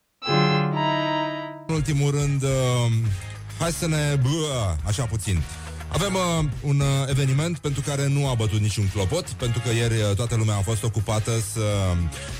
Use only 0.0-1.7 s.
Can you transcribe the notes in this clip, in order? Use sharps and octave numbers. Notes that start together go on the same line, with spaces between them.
D3 F#3 F4 G#4 G5 E6
D#4 E4 A#5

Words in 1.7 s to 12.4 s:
ultimul rând, uh, hai să ne... Bă, așa puțin. Avem uh, un uh, eveniment pentru care nu a bătut niciun clopot, pentru că ieri uh, toată lumea a fost ocupată să